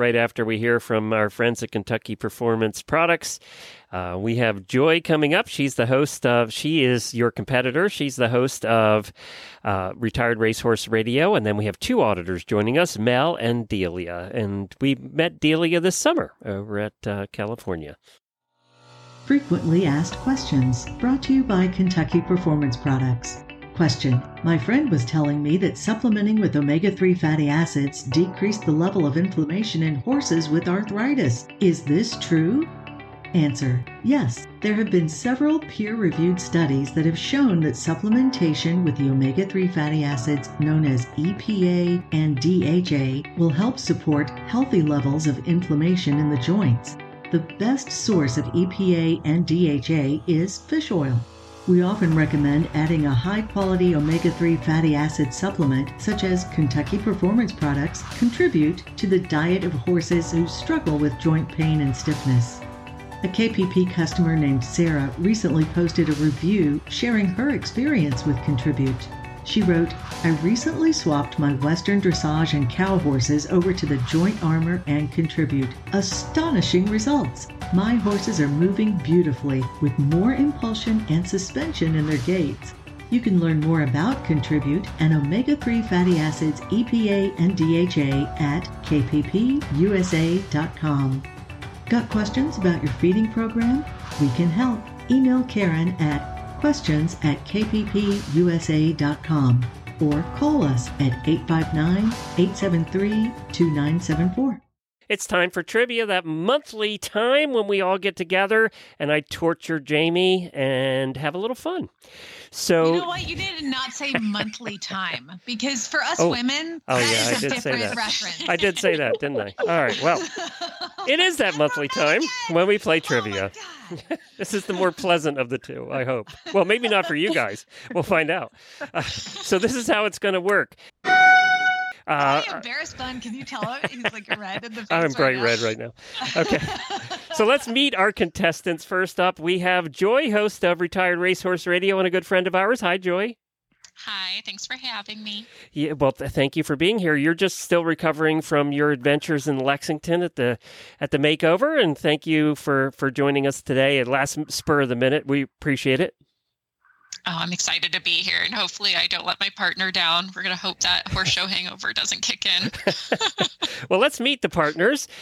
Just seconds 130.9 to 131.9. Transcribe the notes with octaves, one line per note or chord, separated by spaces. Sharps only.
F#5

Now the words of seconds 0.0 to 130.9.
right after we hear from our friends at Kentucky Performance Products. Uh, we have Joy coming up. She's the host of, she is your competitor. She's the host of uh, Retired Racehorse Radio. And then we have two auditors joining us, Mel and Delia. And we met Delia this summer over at uh, California. Frequently asked questions brought to you by Kentucky Performance Products. Question My friend was telling me that supplementing with omega 3 fatty acids decreased the level of inflammation in horses with arthritis. Is this true? Answer Yes, there have been several peer reviewed studies that have shown that supplementation with the omega 3 fatty acids known as EPA and DHA will help support healthy levels of inflammation in the joints. The best source of EPA and DHA is fish oil. We often recommend adding a high quality omega 3 fatty acid supplement, such as Kentucky Performance products, contribute to the diet of horses who struggle with joint pain and stiffness. A KPP customer named Sarah recently posted a review sharing her experience with Contribute. She wrote, I recently swapped my Western dressage and cow horses over to the Joint Armor and Contribute. Astonishing results! My horses are moving beautifully with more impulsion and suspension in their gaits. You can learn more about Contribute and omega 3 fatty acids, EPA, and DHA at kppusa.com. Got questions about your feeding program? We can help. Email Karen at questions at kppusa.com or call us at 859 873 2974. It's time for trivia, that monthly time when we all get together and I torture Jamie and have a little fun. So, You know what? You need to not say monthly time because for us Oh. women, Oh, that yeah, is I a did say that. reference. I did say that, didn't I? All right. Well, it is that monthly time when we play trivia. Oh. This is the more pleasant of the two, I hope. Well, maybe not for you guys. We'll find out. Uh, so, this is how it's going to work.